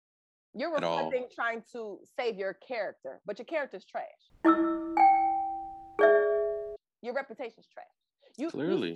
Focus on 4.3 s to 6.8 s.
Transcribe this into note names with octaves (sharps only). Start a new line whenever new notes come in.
E4 D#5 D6 E6
G5 G#5
G#4 D5 E5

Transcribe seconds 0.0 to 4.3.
You're reflecting trying to save your character, but your character's trash.